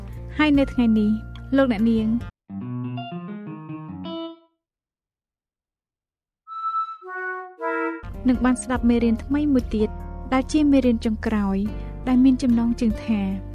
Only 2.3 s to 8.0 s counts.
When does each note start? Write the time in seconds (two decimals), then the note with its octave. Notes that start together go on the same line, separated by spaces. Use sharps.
2.50 G2
2.61 B2
2.84 B2
2.97 F5
3.12 F3
3.28 G#3
3.47 D#3
3.69 D#3
3.88 F#2
4.05 E4
6.48 E6
7.03 F#4
7.58 E4 A#4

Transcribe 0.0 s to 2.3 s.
ហើយនៅថ្ងៃនេះលោកអ្នកនាង